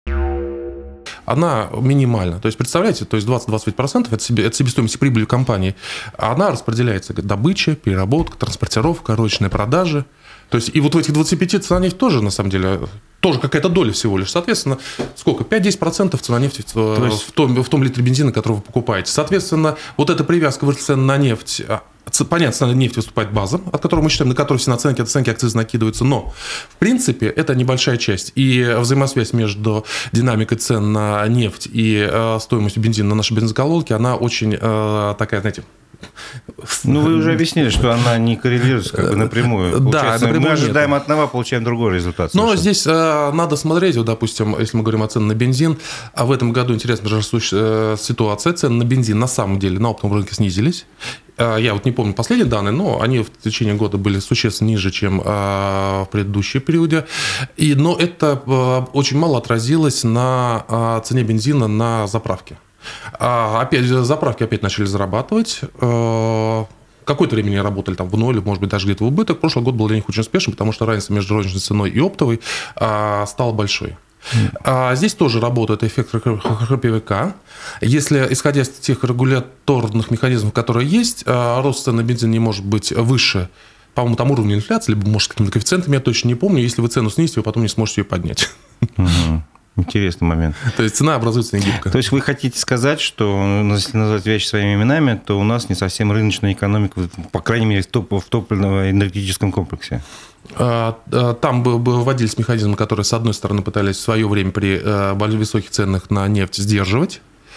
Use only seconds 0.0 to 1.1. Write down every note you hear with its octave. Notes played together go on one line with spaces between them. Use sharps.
C#2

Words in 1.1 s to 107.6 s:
она минимальна. То есть, представляете, то есть 20-25% это, себе, это себестоимость прибыли компании, она распределяется добыча, переработка, транспортировка, ручные продажи. То есть, и вот в этих 25 цена нефти тоже, на самом деле, тоже какая-то доля всего лишь. Соответственно, сколько? 5-10% цена нефти в, есть... в, том, в том литре бензина, который вы покупаете. Соответственно, вот эта привязка в цены на нефть а, понятно, цена нефти выступает база, от которой мы считаем, на которую все наценки, оценки, акцизы накидываются, но, в принципе, это небольшая часть. И взаимосвязь между динамикой цен на нефть и э, стоимостью бензина на нашей бензоколонке, она очень э, такая, знаете, ну, вы уже объяснили, что она не коррелируется как бы напрямую. Да, напрямую мы ожидаем нет. одного, получаем другой результат. Но совершенно. здесь э, надо смотреть, вот, допустим, если мы говорим о ценах на бензин, а в этом году интересная э, ситуация, цены на бензин на самом деле на оптовом рынке снизились. Э, я вот не помню последние данные, но они в течение года были существенно ниже, чем э, в предыдущие периоде. И, но это э, очень мало отразилось на цене бензина на заправке. А, опять заправки опять начали зарабатывать. Какое-то время они работали там в ноль, может быть, даже где-то в убыток. Прошлый год был для них очень успешным, потому что разница между розничной ценой и оптовой стала большой. А здесь тоже работает эффект храповика. Если, исходя из тех регуляторных механизмов, которые есть, а, рост цен на бензин не может быть выше по-моему, там уровня инфляции, либо, может, с какими-то коэффициентами, я точно не помню. Если вы цену снизите, вы потом не сможете ее поднять. Интересный момент. То есть цена образуется не гибко. То есть вы хотите сказать, что, ну, если назвать вещи своими именами, то у нас не совсем рыночная экономика, по крайней мере, в, топ, в топливно-энергетическом комплексе? А, а, там вводились механизмы, которые, с одной стороны, пытались в свое время при э, высоких ценах на нефть сдерживать,